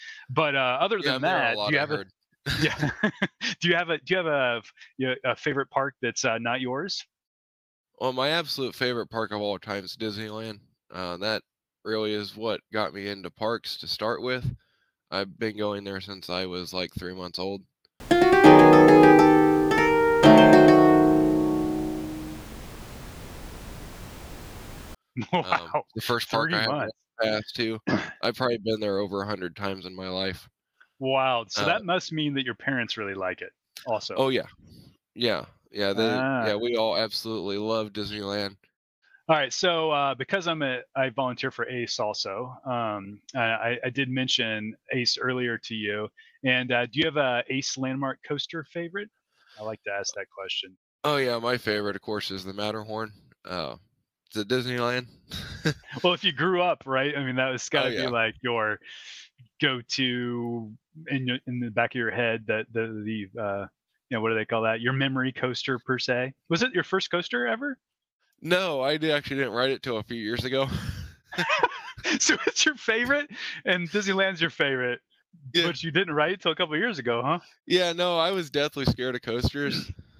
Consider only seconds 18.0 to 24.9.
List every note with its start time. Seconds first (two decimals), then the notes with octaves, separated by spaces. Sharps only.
18.11 F4
18.21 F#4
18.32 G4
18.44 D#3 F#3 B3 G#4
18.59 G#4
18.73 A4
18.88 G#4
19.03 G4
19.19 A4
19.71 A4
19.78 A#4
20.23 D#3 F#3 A3 C5
20.37 C5
20.53 F#4
20.68 F#4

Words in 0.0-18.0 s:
But uh, other yeah, than that, do you I've a yeah? do you have a do you have a, you know, a favorite park that's uh, not yours? Well, my absolute favorite park of all time is Disneyland. Uh, that really is what got me into parks to start with. I've been going there since I was like three months old.